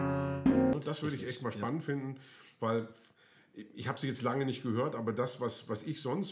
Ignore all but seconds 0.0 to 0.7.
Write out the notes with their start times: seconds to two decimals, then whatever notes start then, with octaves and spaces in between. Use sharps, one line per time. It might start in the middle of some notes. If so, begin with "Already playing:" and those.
Already playing: F2 C#3 F#3 C#4
0.46 F#2 D#3 F#3 A#3 C4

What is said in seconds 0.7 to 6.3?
Ne? Das würde ich echt mal spannend finden, weil ich habe sie jetzt lange nicht gehört, aber das, was, was ich sonst